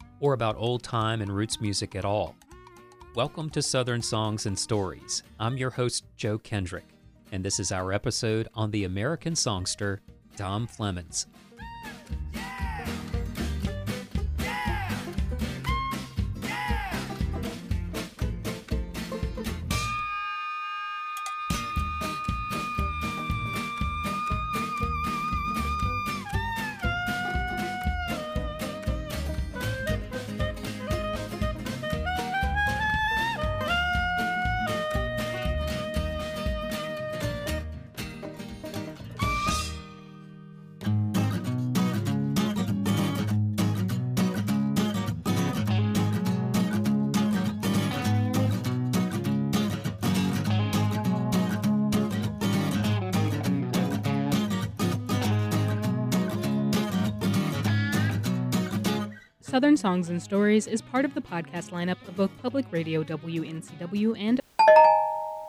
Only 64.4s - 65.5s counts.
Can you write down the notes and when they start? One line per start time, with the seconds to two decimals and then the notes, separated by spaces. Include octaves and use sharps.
64.59 A5
64.68 D#5
64.76 A#5
64.84 G#5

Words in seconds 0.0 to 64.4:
or about old time and roots music at all. Welcome to Southern Songs and Stories. I'm your host, Joe Kendrick, and this is our episode on the American songster, Dom Flemons. Songs and Stories is part of the podcast lineup of both Public Radio WNCW and